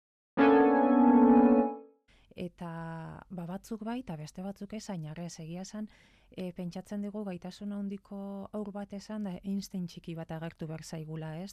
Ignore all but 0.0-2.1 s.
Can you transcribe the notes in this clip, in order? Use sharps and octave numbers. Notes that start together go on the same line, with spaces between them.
A#3 B3 C#4 D4 A4 G#5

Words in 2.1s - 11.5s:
eta ba, batzuk bai, eta beste batzuk ez, ainarrez egia esan, e, pentsatzen dugu gaitasun handiko aur bat esan da Einstein txiki bat agertu behar zaigula, ez?